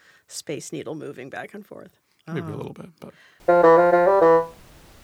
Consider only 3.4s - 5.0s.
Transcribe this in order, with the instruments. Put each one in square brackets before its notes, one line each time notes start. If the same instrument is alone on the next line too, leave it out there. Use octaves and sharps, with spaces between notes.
[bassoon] F3
E3
F3
F3
G3
E3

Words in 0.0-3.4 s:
Space Needle moving back and forth. maybe a little bit. But